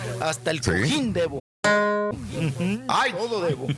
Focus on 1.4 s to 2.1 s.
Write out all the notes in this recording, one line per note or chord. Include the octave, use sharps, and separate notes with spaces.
G#3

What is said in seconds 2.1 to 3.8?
Ujú, Todo debo.